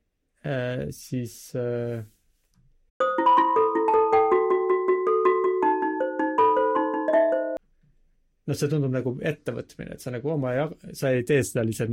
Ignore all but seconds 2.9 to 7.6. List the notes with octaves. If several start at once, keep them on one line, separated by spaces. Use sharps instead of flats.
C5 D#6
E4
B5
E4 C6
A4
E4
A5
A4
A4 G5
F#4
F#4
F#4
F#4
A4
F#4
F#4
D#4 A5
D#4
C5
D#4
A4 B5
C5
D#4 C6
D#4
D#5
D#4 E5
C5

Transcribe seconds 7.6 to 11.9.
noh, see tundub nagu ettevõtmine, et sa nagu oma jag-, sa ei tee seda lihtsalt